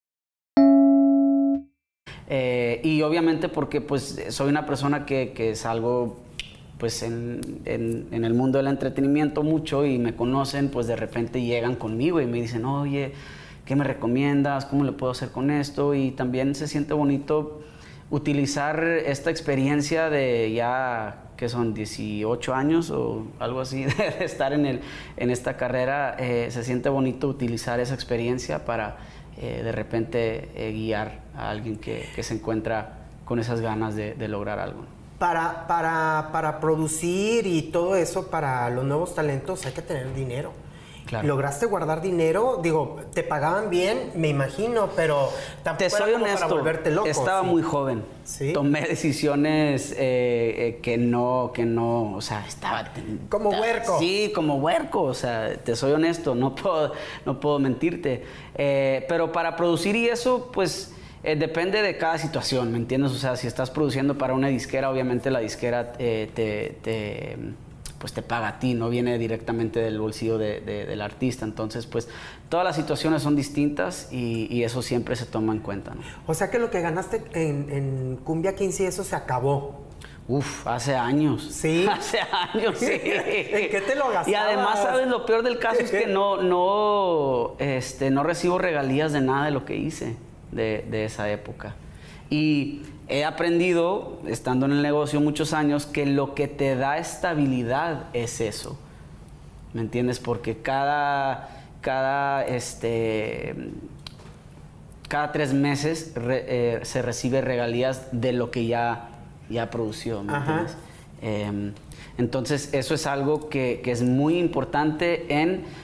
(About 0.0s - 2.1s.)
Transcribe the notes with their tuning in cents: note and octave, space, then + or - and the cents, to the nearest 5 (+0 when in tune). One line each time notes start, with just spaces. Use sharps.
C#4 +0 E5 +20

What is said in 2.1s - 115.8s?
Eh, y obviamente porque pues soy una persona que, que salgo pues en, el mundo del entretenimiento mucho y me conocen, pues de repente llegan conmigo y me dicen, oye, ¿qué me recomiendas? ¿Cómo le puedo hacer con esto? Y también se siente bonito utilizar esta experiencia de ya que son 18 años o algo así de estar en, el, en esta carrera, eh, se siente bonito utilizar esa experiencia para eh, de repente eh, guiar a alguien que, se encuentra con esas ganas de, de lograr algo. Para, para, para producir y todo eso, para los nuevos talentos hay que tener dinero. ¿Lograste guardar dinero? Digo, te pagaban bien, me imagino, pero tampoco te soy honesto, para volverte loco. Estaba muy joven. Tomé decisiones eh, eh, que no, que no, o sea, estaba como huerco. Sí, como huerco, o sea, te soy honesto, no puedo, no puedo mentirte. Eh, pero para producir y eso, pues depende de cada situación, ¿me entiendes? O sea, si estás produciendo para una disquera, obviamente la disquera te pues te paga a ti, no viene directamente del bolsillo del artista. Entonces, pues todas las situaciones son distintas y, eso siempre se toma en cuenta. O sea que lo que ganaste en, Cumbia 15, eso se acabó. Uf, hace años. Sí. Hace años, sí. ¿En qué te lo gastabas? Y además, ¿sabes? Lo peor del caso es que no, no, este, no recibo regalías de nada de lo que hice de, de esa época. Y he aprendido, estando en el negocio muchos años, que lo que te da estabilidad es eso. ¿Me entiendes? Porque cada, cada, este, cada tres meses eh, se recibe regalías de lo que ya, ya produció. ¿me entiendes? Em, entonces, eso es algo que, que es muy importante en